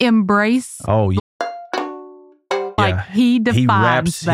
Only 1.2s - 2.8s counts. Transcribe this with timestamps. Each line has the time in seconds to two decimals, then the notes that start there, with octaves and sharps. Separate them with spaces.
1.41 F5
1.73 D4 F#4
2.51 G3 C5 F#5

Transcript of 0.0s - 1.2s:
mean, embrace. oh yeah.